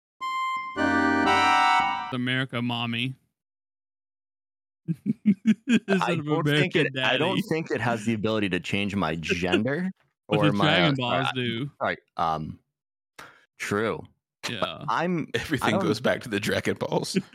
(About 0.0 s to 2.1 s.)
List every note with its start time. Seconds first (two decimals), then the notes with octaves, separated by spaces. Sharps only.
0.21 C6
0.77 F#2 A#3 D#4 G4 D5 F#6
1.26 F#5 G5 A#5 B5 D6 E6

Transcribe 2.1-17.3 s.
America mommy. I don't, think America it, I don't think it has the ability to change my gender or my Dragon uh, Balls sorry, do? Sorry, um, true. Yeah. I'm. Everything goes back to the Dragon Balls.